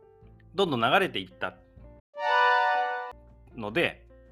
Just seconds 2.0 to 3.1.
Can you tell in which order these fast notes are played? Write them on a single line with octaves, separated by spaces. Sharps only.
D5 A#5 F#5 A5 B4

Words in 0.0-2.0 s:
どんどん流れていった